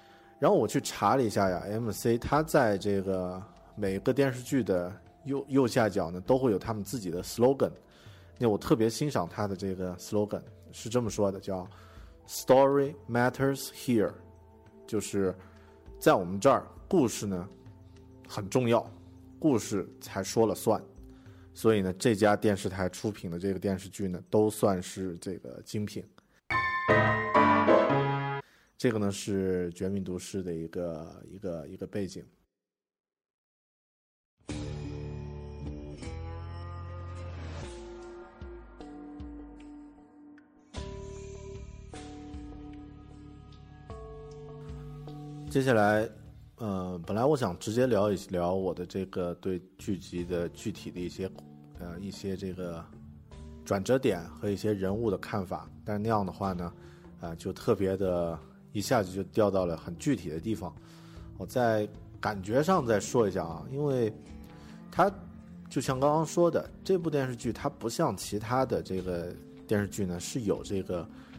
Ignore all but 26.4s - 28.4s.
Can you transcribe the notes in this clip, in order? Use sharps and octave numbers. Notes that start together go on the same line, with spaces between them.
C6 A6 C#7
C#2 A2 A3 C5 D#5 A#6
C6
G1 G2 A3 D5 B5 C#6
G#3 B3 E4 A4 C5 C#5
C#3 G#4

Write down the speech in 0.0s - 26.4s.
然后我去查了一下呀，MC 他在这个 每个电视剧的右右下角呢，都会有他们自己的 slogan。那我特别欣赏他的这个 slogan，是这么说的，叫 “Story matters here”，就是在我们这儿，故事呢很重要，故事才说了算。所以呢，这家电视台出品的这个电视剧呢，都算是这个精品。